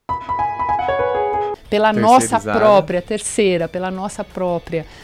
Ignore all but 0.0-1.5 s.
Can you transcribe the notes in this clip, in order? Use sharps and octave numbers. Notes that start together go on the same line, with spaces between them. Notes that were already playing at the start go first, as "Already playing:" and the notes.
B5
B5
G#5
B5
G#5
F#5
C#5
B4
G#4
G#4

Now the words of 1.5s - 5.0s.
pela nossa própria, terceira, pela nossa própria,